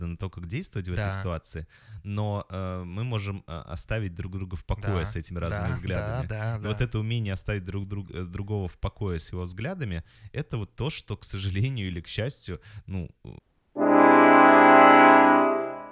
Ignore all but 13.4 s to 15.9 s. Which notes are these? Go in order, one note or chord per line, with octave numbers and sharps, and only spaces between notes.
C3 G#3 D4 E4 G4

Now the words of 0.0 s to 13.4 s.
на то, как действовать в Да. этой ситуации, но э, мы можем оставить друг друга в покое Да, с этими разными да, взглядами. да, да, И Вот да. это умение оставить друг друг, э, другого в покое с его взглядами, это вот то, что, к сожалению или к счастью, ну,